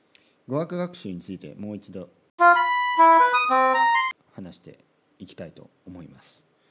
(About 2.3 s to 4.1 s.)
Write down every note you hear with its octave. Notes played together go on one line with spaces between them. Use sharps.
F4
B5
E4
B4
D#6
C4
A#5
C6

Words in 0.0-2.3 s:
語学学習についてもう一度